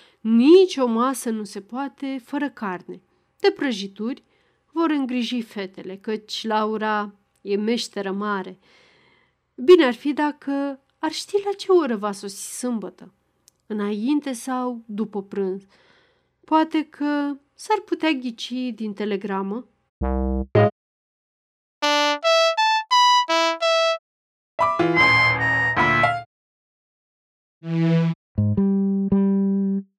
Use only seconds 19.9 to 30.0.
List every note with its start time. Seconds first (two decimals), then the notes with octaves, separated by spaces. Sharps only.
20.01 C2
20.55 A2 G#3 D#5 F5
21.83 D4
22.24 E5
22.58 A5
22.91 B5
23.29 E4
23.62 E5
24.59 E5 B5 D6
24.79 E3 F4
24.96 D#1 A1 C6
25.39 A#5
25.77 D2 A#2 E5 B5
26.03 F5
27.61 E3
28.38 G#2
28.57 G3
29.12 G3